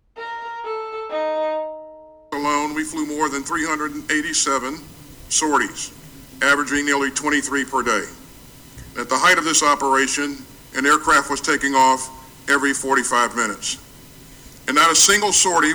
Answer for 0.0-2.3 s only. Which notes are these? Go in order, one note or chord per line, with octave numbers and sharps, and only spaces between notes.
A#4
A4
D#4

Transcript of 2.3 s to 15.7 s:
alone, we flew more than 387 sorties, averaging nearly 23 per day. At the height of this operation, an aircraft was taking off every 45 minutes. And not a single sortie